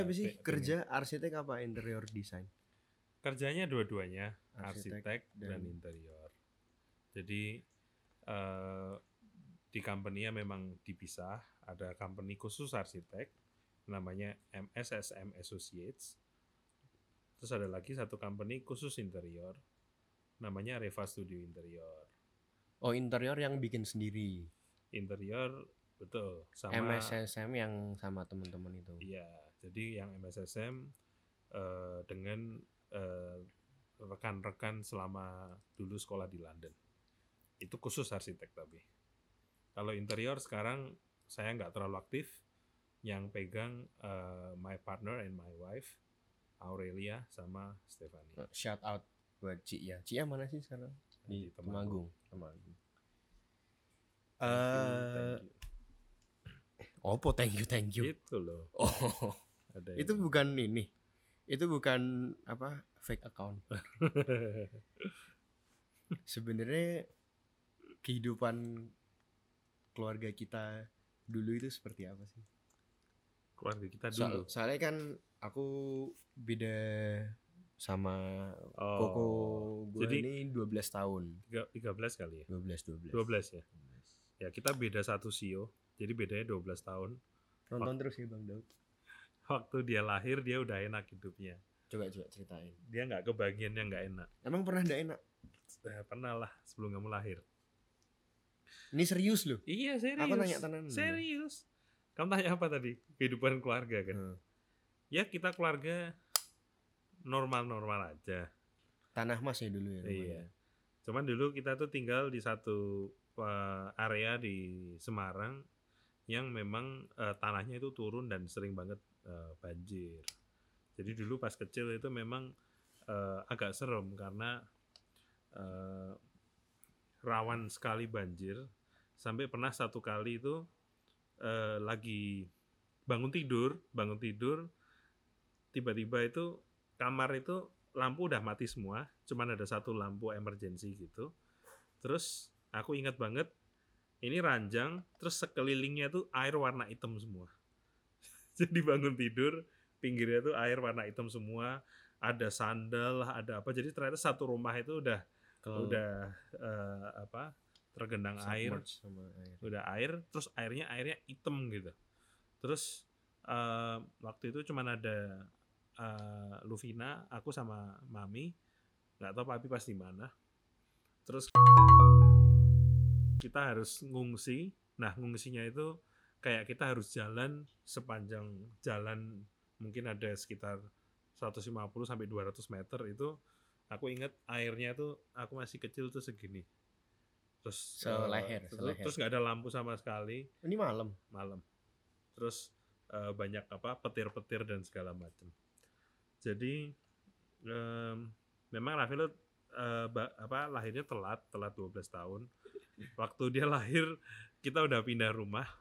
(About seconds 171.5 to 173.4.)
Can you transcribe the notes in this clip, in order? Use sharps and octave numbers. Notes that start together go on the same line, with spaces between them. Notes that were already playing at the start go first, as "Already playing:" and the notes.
B2 C#6
C#6
E2 B5
C#6
B2
E2